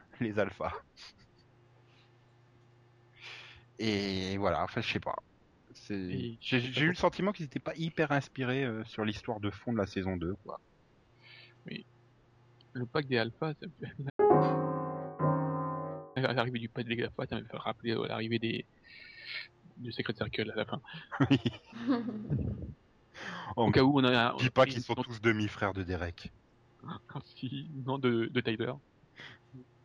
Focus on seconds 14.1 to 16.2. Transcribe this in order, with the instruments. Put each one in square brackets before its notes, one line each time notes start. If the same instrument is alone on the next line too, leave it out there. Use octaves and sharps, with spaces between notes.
[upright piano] G#4
[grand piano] F#2 D#3 F#3 C4 D#4 [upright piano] F#4
[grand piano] F#2 D#3 F#3 C4 D#4